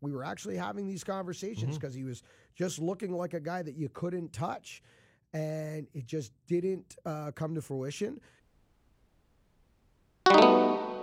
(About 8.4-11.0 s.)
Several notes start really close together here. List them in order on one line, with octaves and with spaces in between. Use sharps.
F#4 G3 D#4 A3 B3